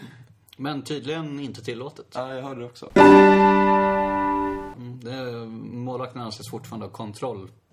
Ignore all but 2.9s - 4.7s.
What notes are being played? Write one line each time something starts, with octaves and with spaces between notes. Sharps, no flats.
G3 D4 A5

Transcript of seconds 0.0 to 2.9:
Men tydligen inte tillåtet. Ja, jag hörde det också.